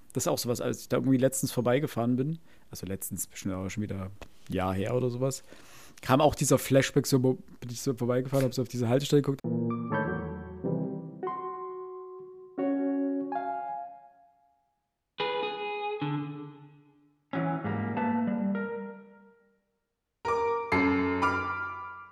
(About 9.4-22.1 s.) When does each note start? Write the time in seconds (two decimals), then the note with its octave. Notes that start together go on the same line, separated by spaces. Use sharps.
9.44 A#2 E3
9.70 D6
9.90 A2 D#3 A4 C#5 B5 G6
10.05 E2 F#3
10.64 C3 D#3 E3 G3
11.23 F#4 C6
12.58 C#4 F#4 C#5
13.32 F5 G#5
15.20 G#4 B4
15.43 G#4
16.02 D3
17.33 E3 F#3 C#4
17.64 G#2 G3 A#3
17.97 A3 A#3 B4 A5
18.27 G3
18.55 A#4
20.25 A#4 D6
20.72 F#2 A4 C7
21.22 B5 D6 F6